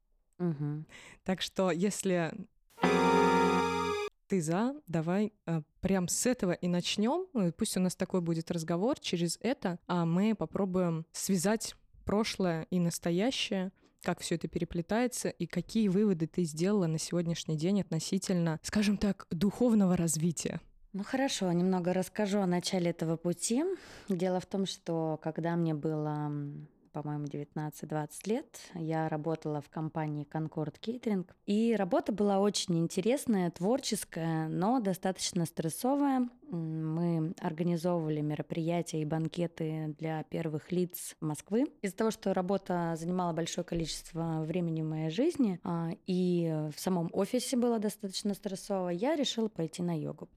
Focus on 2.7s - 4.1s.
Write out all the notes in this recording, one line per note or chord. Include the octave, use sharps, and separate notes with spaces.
F2 F#3 B3 C4 G#4 A#4 D6 D#6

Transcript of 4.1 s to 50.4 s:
ты за, давай э, прям с этого и начнем. Ну, пусть у нас такой будет разговор. Через это а мы попробуем связать прошлое и настоящее, как все это переплетается и какие выводы ты сделала на сегодняшний день относительно, скажем так, духовного развития. Ну хорошо, немного расскажу о начале этого пути. Дело в том, что когда мне было по-моему, 19-20 лет. Я работала в компании Concord Catering. И работа была очень интересная, творческая, но достаточно стрессовая. Мы организовывали мероприятия и банкеты для первых лиц Москвы. Из-за того, что работа занимала большое количество времени в моей жизни, а, и в самом офисе было достаточно стрессово, я решила пойти на йогу.